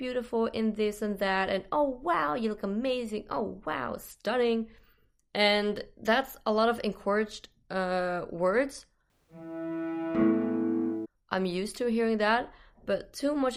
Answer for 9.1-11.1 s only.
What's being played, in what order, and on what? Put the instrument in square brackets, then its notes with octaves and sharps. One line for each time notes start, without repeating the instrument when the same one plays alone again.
[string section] E3
[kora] A2 [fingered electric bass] G#3 B3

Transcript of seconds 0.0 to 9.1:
beautiful in this and that, and oh wow, you look amazing. Oh wow, stunning. And that's a lot of encouraged uh, words.